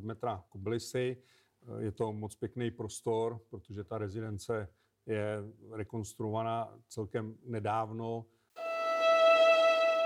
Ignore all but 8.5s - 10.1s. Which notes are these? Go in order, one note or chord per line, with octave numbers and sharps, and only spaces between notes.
E5